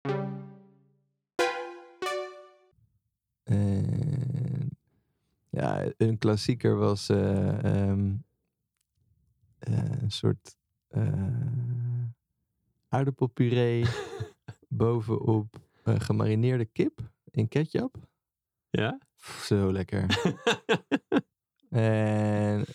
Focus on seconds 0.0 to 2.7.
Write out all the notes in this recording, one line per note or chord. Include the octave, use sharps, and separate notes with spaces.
C#3 G3
F4 B4 G5 G#5 B5
F#4 D5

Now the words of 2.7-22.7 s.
En ja, een klassieker was uh, um, uh, een soort uh, aardappelpuree bovenop gemarineerde kip in ketchup. Ja? Zo lekker. en